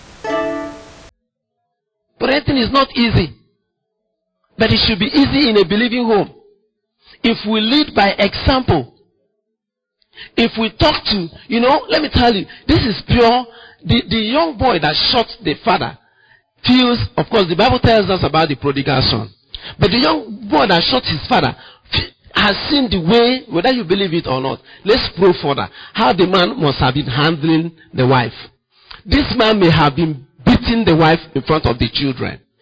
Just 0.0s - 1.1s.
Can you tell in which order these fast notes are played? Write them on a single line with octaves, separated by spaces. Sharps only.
A4 E5 D4 E4